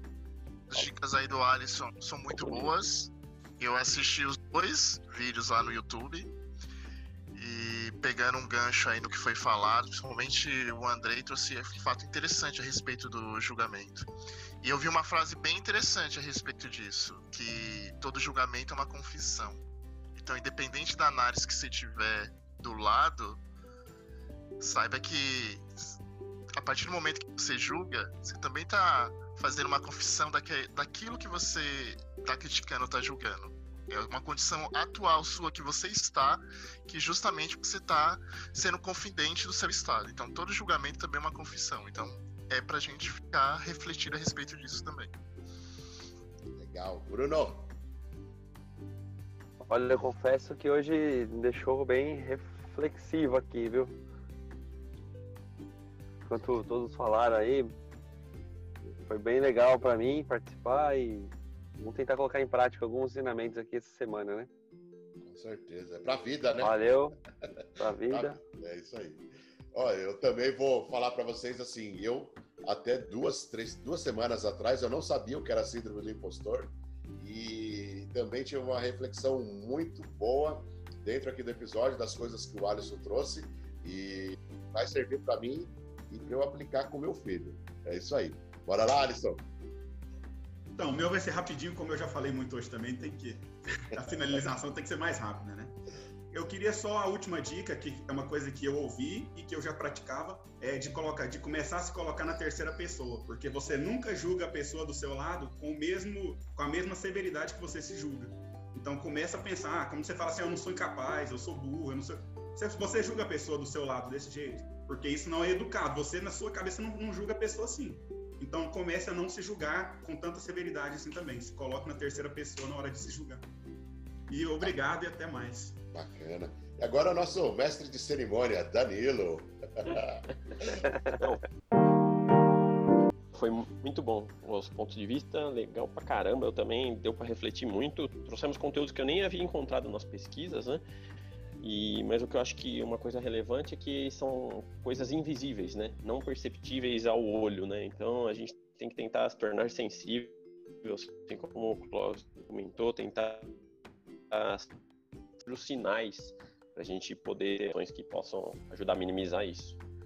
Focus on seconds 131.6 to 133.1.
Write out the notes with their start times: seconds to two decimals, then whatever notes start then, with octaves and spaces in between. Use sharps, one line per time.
131.72 D#3 G3 A#3
132.29 D#3 G3 A#3 A#4
132.87 E3 G3 A#3 D4 F4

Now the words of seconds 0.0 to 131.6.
As dicas aí do Alisson são muito boas. Eu assisti os dois vídeos lá no YouTube e pegando um gancho aí no que foi falado, principalmente o Andrei trouxe um fato interessante a respeito do julgamento. E eu vi uma frase bem interessante a respeito disso, que todo julgamento é uma confissão. Então, independente da análise que você tiver do lado, saiba que a partir do momento que você julga, você também está fazendo uma confissão daquilo que você está criticando ou está julgando. É uma condição atual sua que você está, que justamente você está sendo confidente do seu estado. Então, todo julgamento também é uma confissão. Então, é para a gente ficar refletido a respeito disso também. Legal. Bruno? Olha, eu confesso que hoje me deixou bem reflexivo aqui, viu? Enquanto todos falaram aí, foi bem legal para mim participar e vamos tentar colocar em prática alguns ensinamentos aqui essa semana, né? Com certeza. É pra vida, né? Valeu. Pra vida. é isso aí. Olha, eu também vou falar para vocês assim, eu até duas, três, duas semanas atrás eu não sabia o que era síndrome do impostor e também tive uma reflexão muito boa dentro aqui do episódio das coisas que o Alisson trouxe e vai servir para mim e para eu aplicar com meu filho. É isso aí. Bora lá, Alisson. Então, o meu vai ser rapidinho, como eu já falei muito hoje também, tem que a finalização tem que ser mais rápida, né? Eu queria só a última dica, que é uma coisa que eu ouvi e que eu já praticava, é de colocar, de começar a se colocar na terceira pessoa, porque você nunca julga a pessoa do seu lado com o mesmo, com a mesma severidade que você se julga. Então começa a pensar, ah, como você fala assim, eu não sou incapaz, eu sou burro, eu não sou. Você julga a pessoa do seu lado desse jeito, porque isso não é educado. Você na sua cabeça não, não julga a pessoa assim. Então comece a não se julgar com tanta severidade assim também. Se coloque na terceira pessoa na hora de se julgar. E obrigado e até mais. Bacana. E agora o nosso mestre de cerimônia, Danilo. Não,